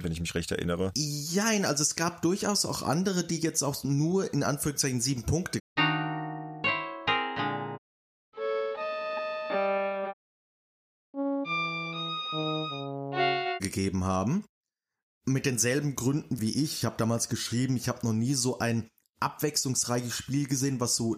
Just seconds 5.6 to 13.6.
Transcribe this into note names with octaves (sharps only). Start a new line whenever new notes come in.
D#3 D4 D#4 F#4 F5 A#5
E4 C5 C#5
C4 G#4 A#4 C5
A#2 D3 G#3
A4 C#5
D#5 A5
G3
C#4
E3 D6
D#6
D#3
C#3
F#4 F5